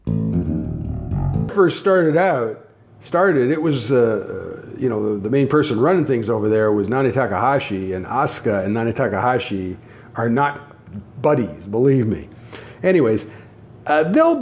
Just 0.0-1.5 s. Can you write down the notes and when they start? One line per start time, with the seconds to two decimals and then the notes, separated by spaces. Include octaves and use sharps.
0.07 A1
0.33 F2
0.45 D#2
0.64 D#1
0.84 D1
1.11 F#1
1.34 A1